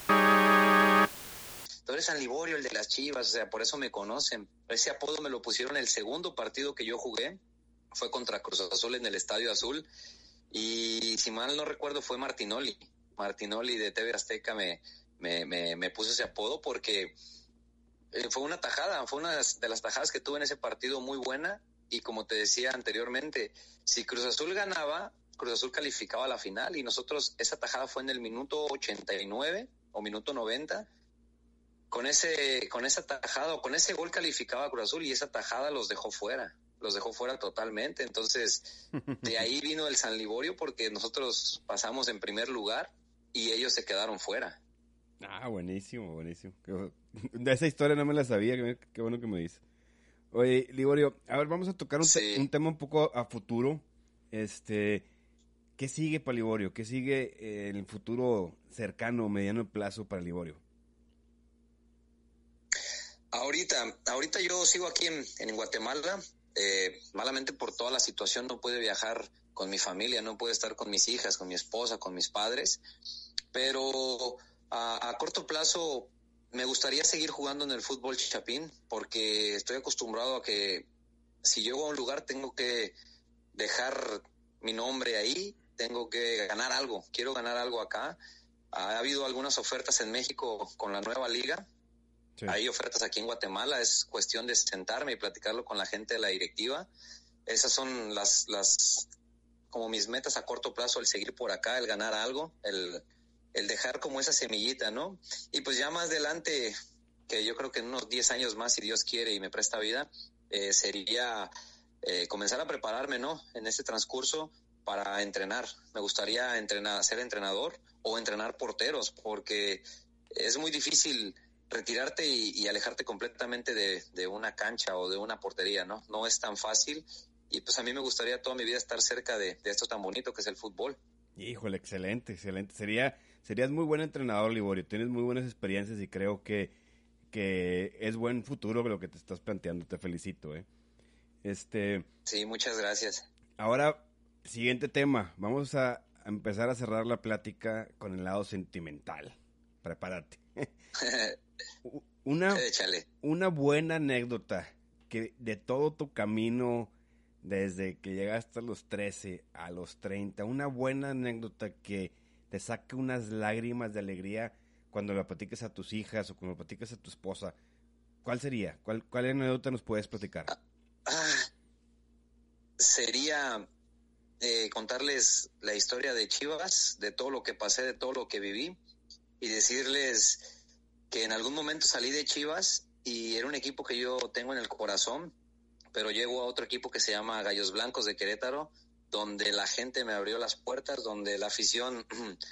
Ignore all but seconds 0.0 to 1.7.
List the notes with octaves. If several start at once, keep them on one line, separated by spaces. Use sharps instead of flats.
G3 D#4 G#4 C#5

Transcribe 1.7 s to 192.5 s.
tú eres San Liborio, el de las Chivas, o sea, por eso me conocen. Ese apodo me lo pusieron el segundo partido que yo jugué, fue contra Cruz Azul en el Estadio Azul, y si mal no recuerdo fue Martinoli. Martinoli de TV Azteca me, me, me, puso ese apodo porque eh, fue una tajada, fue una de las tajadas que tuve en ese partido muy buena, y como te decía anteriormente, si Cruz Azul ganaba, Cruz Azul calificaba a la final, y nosotros, esa tajada fue en el minuto 89 o minuto 90, con ese, con esa tajada o con ese gol calificaba a Cruz Azul y esa tajada los dejó fuera, los dejó fuera totalmente. Entonces, de ahí vino el San Liborio porque nosotros pasamos en primer lugar y ellos se quedaron fuera. Ah, buenísimo, buenísimo. De esa historia no me la sabía, qué, bueno que me dices. Oye, Liborio, a ver, vamos a tocar un, un tema un poco a futuro. Este, ¿Qué sigue para Liborio? ¿Qué sigue en el futuro cercano, mediano plazo para Liborio? Ahorita, ahorita yo sigo aquí en, Guatemala. Eh, malamente por toda la situación no pude viajar con mi familia, no pude estar con mis hijas, con mi esposa, con mis padres. Pero a, a corto plazo me gustaría seguir jugando en el fútbol chapín porque estoy acostumbrado a que si llego a un lugar tengo que dejar mi nombre ahí tengo que ganar algo, quiero ganar algo acá. Ha habido algunas ofertas en México con la nueva liga. Hay ofertas aquí en Guatemala, es cuestión de sentarme y platicarlo con la gente de la directiva. Esas son las, las, como mis metas a corto plazo, el seguir por acá, el ganar algo, el, el dejar como esa semillita, ¿no? Y pues ya más adelante, que yo creo que en unos 10 años más, si Dios quiere y me presta vida, eh, sería eh, comenzar a prepararme, ¿no? En este transcurso para entrenar. Me gustaría entrenar, ser entrenador o entrenar porteros, porque es muy difícil retirarte y, alejarte completamente de, una cancha o de una portería, ¿no? No es tan fácil y pues a mí me gustaría toda mi vida estar cerca de, esto tan bonito que es el fútbol. Híjole, excelente, excelente. Sería, serías muy buen entrenador, Liborio. Tienes muy buenas experiencias y creo que, que es buen futuro lo que te estás planteando. Te felicito, ¿eh? Este. Sí, muchas gracias. Ahora, siguiente tema. Vamos a empezar a cerrar la plática con el lado sentimental. Prepárate. una, una buena anécdota que de todo tu camino desde que llegaste a los 13 a los 30, una buena anécdota que te saque unas lágrimas de alegría cuando la platiques a tus hijas o cuando la platiques a tu esposa. ¿Cuál sería? ¿Cuál, cuál anécdota nos puedes platicar? Ah, sería eh, contarles la historia de Chivas, de todo lo que pasé, de todo lo que viví y decirles que en algún momento salí de Chivas y era un equipo que yo tengo en el corazón, pero llego a otro equipo que se llama Gallos Blancos de Querétaro, donde la gente me abrió las puertas, donde la afición